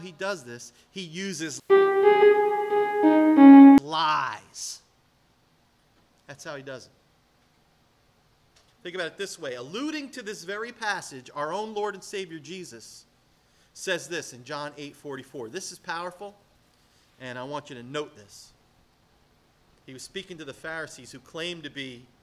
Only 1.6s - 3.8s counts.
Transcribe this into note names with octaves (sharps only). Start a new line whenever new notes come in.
G4
G#4
G#4
D#4
C#4